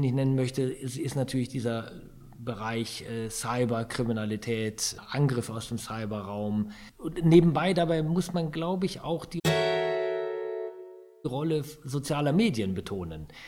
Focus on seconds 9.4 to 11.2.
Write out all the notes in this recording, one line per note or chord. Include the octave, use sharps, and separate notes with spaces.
F#4 A4 A#4 C#5 D#5 E5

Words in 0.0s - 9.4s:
ich nennen möchte, ist, ist natürlich dieser Bereich äh, Cyberkriminalität, Angriffe aus dem Cyberraum. Und nebenbei dabei muss man, glaube ich, auch die